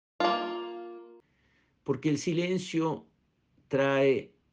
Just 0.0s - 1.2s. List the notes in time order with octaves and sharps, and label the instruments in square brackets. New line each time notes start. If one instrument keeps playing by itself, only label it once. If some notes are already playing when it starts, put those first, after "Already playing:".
[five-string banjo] A#3 F4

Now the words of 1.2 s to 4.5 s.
porque el silencio trae